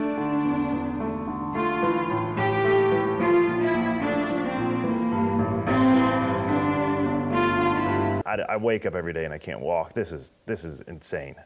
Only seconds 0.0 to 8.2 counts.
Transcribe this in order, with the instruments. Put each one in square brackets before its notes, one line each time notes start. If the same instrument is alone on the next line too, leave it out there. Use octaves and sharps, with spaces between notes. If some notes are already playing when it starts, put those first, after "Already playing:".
Already playing: [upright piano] A3 [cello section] D4
[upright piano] D3
E2
E2
A3
D3
[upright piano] A3 [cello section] F4
[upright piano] E3
A2
[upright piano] A2 [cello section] G4
[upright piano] A3
E3
[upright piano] F3 [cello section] F4
[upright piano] A#2
[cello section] E4
[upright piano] A#1
[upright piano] A3 [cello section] D4
[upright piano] F3
[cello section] C4
[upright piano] A#2
[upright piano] E3 [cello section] A#3
[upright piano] G2
A1
[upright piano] A1 [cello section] C4
[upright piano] E3
G2
[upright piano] D3 [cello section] D4
[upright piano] G2
G1
[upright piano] A3 [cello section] F4
[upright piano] D3
[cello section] E4
[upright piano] G2